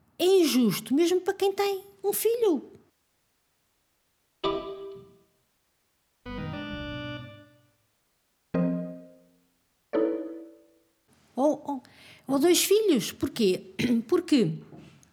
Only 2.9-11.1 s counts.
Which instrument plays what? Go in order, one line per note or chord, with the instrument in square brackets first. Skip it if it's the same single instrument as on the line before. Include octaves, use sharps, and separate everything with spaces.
[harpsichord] E4 G4 D#5 B5 D6
[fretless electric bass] G1 G3 [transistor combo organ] B3
[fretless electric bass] F#2 A#2 G#3 [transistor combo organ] D#3
[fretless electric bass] G#3 [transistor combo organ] D4
[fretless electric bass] D#1 C2 F#3
G#2 B2
[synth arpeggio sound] F3 C4 A#4 C5 D#5
D#4 E4 A4 B4 C#5 D5